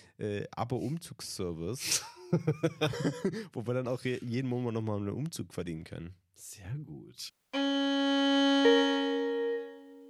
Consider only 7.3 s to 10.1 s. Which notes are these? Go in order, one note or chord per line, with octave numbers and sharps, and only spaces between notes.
C#4
A#4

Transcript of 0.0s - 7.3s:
äh, Abo-Umzugsservice, wo wir dann auch je- jeden Monat nochmal einen Umzug verdienen können. Sehr gut.